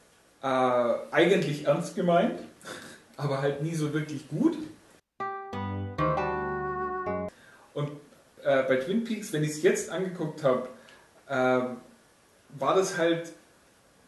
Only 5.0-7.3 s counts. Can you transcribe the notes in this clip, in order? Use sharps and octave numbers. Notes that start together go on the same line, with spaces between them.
G4
G2 B3
D2 D#3 E3 G4 C5
G3 F#4 G5 A5
F#2 G#3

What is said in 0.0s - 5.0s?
äh, eigentlich ernst gemeint, aber halt nie so wirklich gut.